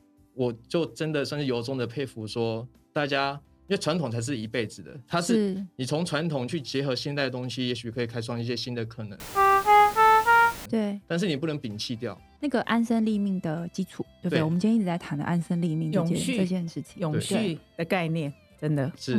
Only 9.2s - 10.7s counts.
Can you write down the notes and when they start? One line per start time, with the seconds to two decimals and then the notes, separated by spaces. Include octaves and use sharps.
9.36 G4
9.67 G#4
9.97 A4
10.27 A#4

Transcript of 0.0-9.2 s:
我就真的算是由衷的佩服说大家。因为传统才是一辈子的，它是你从传统去结合现代的东西，也许可以开创一些新的可能。